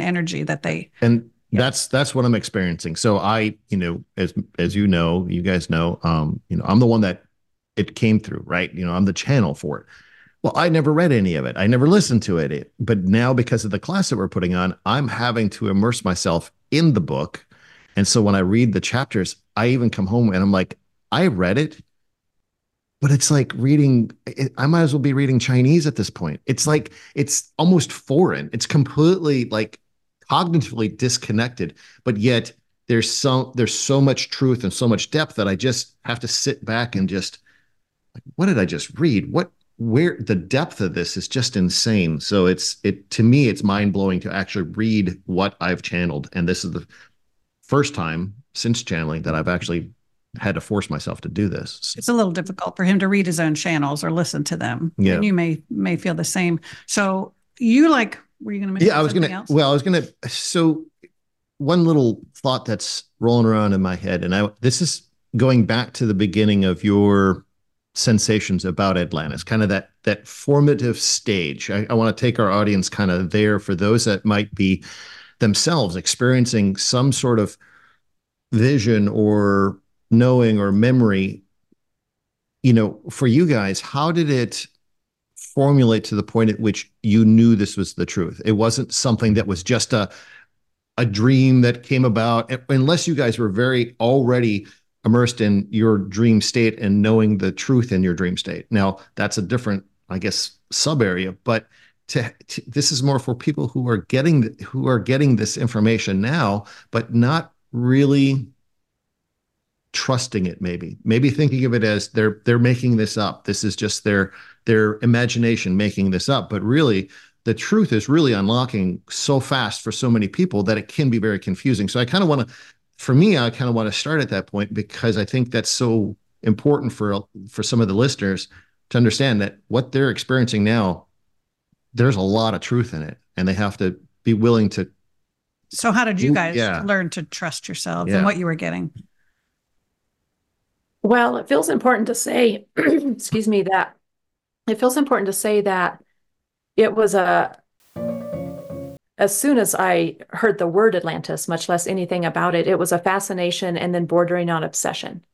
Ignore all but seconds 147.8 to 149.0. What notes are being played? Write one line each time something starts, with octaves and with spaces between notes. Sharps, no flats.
A#2 F3 A#3 D5
C#5
D5
F2 C#3 F3 C#5
D5
C#5
F2 C#3 F3 C#5